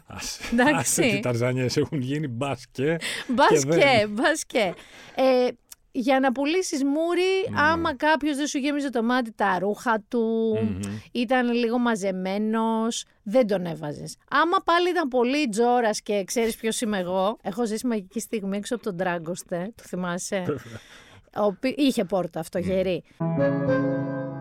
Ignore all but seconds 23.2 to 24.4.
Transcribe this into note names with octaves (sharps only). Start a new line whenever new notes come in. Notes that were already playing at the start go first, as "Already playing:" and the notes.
Already playing: E3 G#3
C#3 C#5
C#3 C5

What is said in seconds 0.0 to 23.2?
Άσε, Εντάξει. άσε τι ταρζάνιες έχουν γίνει μπάσκε. Μπας δεν- και, μπας και. Ε, για να πουλήσεις μούρι, άμα κάποιος δεν σου γέμιζε το μάτι τα ρούχα του, Μμμ. ήταν λίγο μαζεμένος, δεν τον έβαζες. Άμα πάλι ήταν πολύ τζόρας και ξέρεις ποιος είμαι εγώ, έχω ζήσει μαγική στιγμή έξω από τον Τράγκοστε, το θυμάσαι; ο οποίος- είχε πόρτα αυτό γερή.